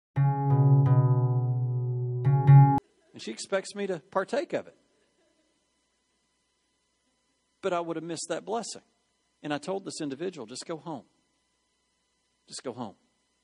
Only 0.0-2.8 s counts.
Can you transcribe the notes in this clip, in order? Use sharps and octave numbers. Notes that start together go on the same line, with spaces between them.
C#3
B2
B2
C#3
C#3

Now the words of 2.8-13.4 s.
and she expects me to partake of it. But I would have missed that blessing. And I told this individual, just go home. Just go home.